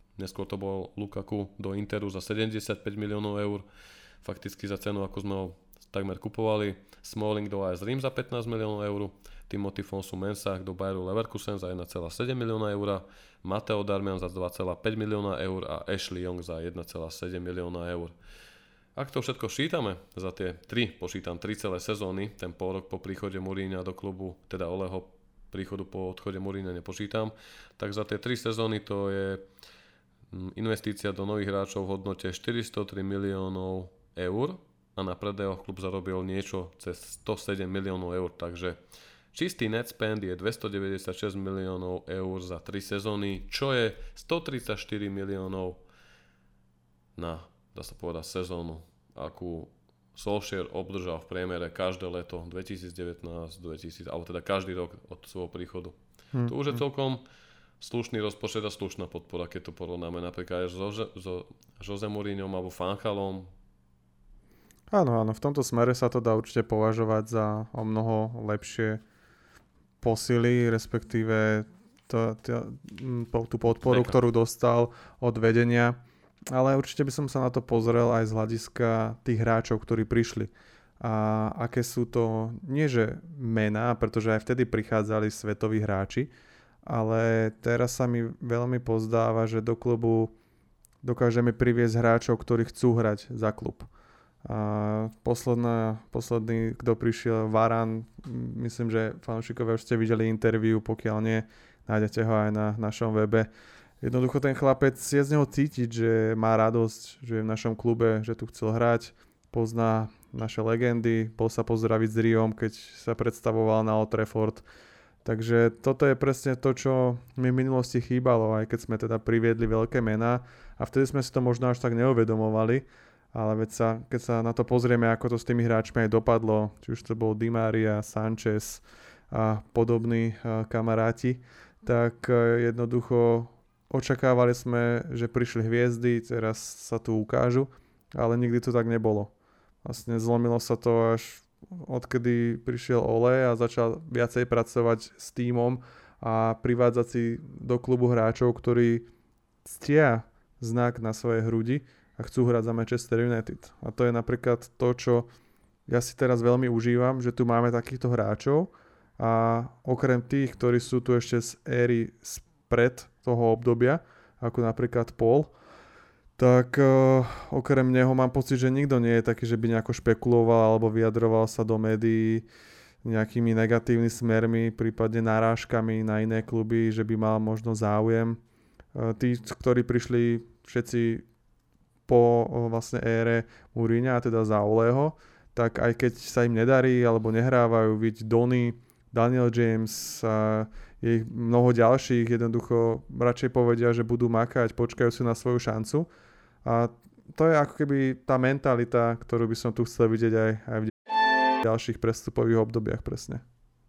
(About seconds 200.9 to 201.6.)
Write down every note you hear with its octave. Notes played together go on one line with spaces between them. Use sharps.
A3 C4 G4 A5